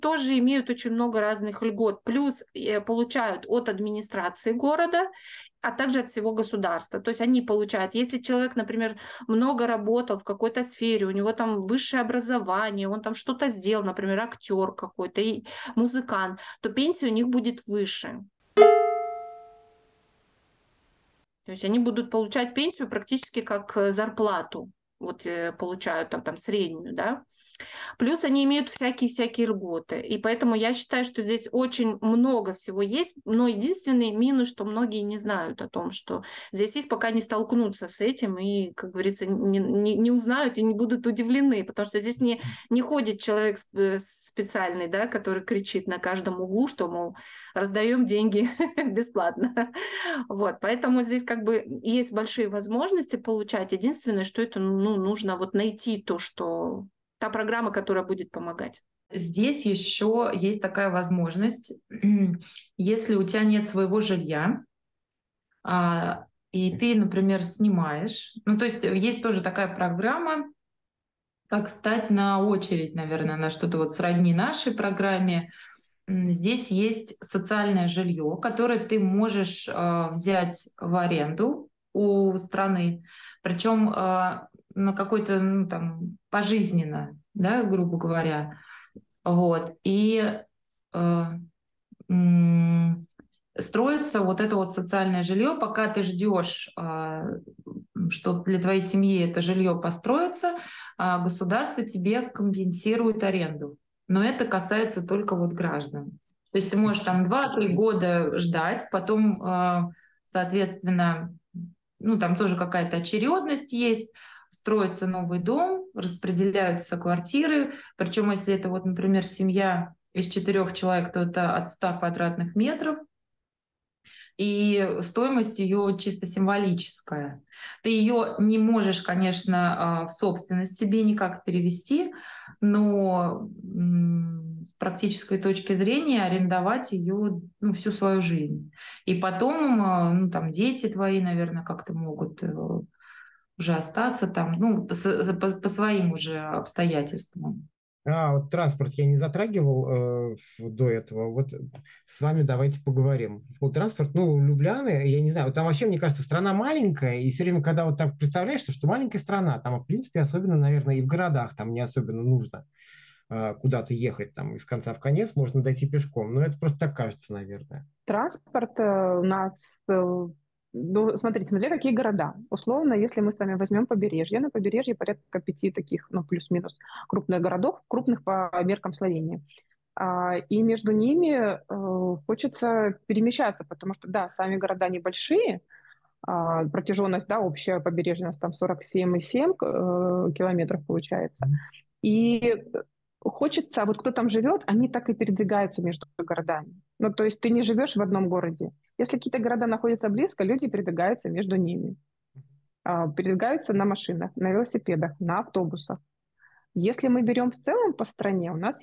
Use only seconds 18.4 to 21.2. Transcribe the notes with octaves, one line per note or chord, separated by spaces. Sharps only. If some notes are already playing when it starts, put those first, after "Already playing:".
G#4 A4 F5